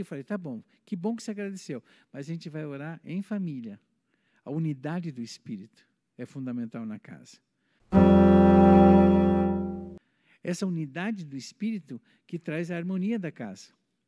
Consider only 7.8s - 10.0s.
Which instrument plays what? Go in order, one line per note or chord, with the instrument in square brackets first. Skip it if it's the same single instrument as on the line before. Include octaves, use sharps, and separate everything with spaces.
[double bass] F2 G3